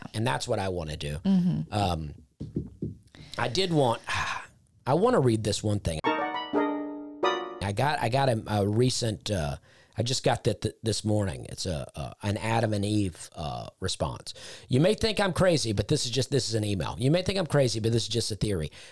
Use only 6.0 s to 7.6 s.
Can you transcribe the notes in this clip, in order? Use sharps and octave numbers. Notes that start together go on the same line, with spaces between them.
D#4 A#4 A5 A#5 C#6
D5 F#5
B5
D4 G#4 A#4 D#5
F4 F#4 A#4 D5 B5 D#6